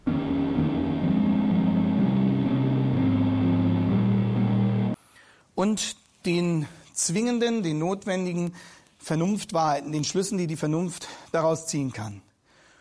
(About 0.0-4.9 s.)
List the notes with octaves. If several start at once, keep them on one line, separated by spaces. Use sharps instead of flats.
F2 D#3 A#3 C#4
F2 D#3 A#3 C#4
G2 F3 G#3 C4
G2 F3 G#3 C4
C3 G3 A#3 C#4
C3 G3 A#3 C#4
G#2 F3 C4
G#2 F3 C4
A#2 G3 A#3
A#2 G3 A#3